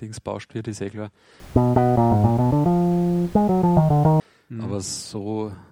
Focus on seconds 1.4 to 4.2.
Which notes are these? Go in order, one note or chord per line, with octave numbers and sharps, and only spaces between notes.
B2
B2
A#2
G#2
A#2
B2
D3
F3
G#3
F#3
F3
D#3
D3
D#3